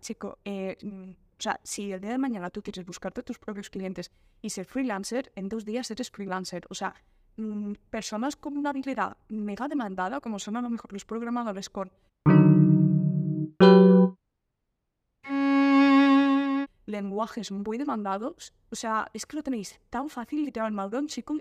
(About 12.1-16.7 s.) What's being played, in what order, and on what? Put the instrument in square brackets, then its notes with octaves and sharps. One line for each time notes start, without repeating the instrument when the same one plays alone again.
[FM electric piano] D3 D#3 F#3 D#4
F#3 G4 B4
[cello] C#4